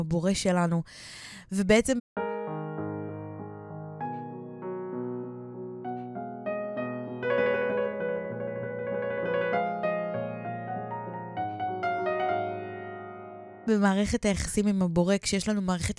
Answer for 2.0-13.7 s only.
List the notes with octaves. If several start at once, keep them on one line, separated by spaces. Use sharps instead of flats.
G#3 A#4
D#3
G#2
G#2
G#3
D#3
B2 G#5
F#3
F#3
B2
B2
F#3
B2 F#5
G#3 F5
G#3 D#5
B2 D#5
B2
B4
C#5
G#3 B4
C#5
B4
C#5
G#3 B4
C#5
B4
C#5
F3 B4
C#5
B4
C#5
A#2 B4
C#5
B4
C#5
A#2 B4
C#5
B4
C#5
G#3 B4
C#5
B4
C#5
F3 B4
C#5
B4
G#3 F5
F3 D#5
A#2 C#5
A#2 F5
F#5
G#3
A#5
F3
A#5
G#2 F#5
F#5
F#3
F5
F#3
D#5
F#5
G#2 F5